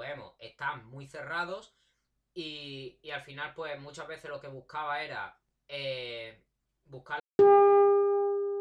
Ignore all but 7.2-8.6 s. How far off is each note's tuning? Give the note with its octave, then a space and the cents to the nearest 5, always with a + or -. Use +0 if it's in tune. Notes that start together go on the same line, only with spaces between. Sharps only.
G4 +45